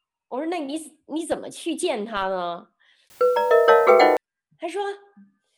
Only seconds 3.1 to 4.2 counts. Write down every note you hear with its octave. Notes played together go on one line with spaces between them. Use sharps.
B4
D5 A#5
A#4 D#5 E5
A#4 C#5 D#5 F5 A5
F#4 G#4 A4 B4 E5 G5
D#4 F4 C5 D#5 F#5 G5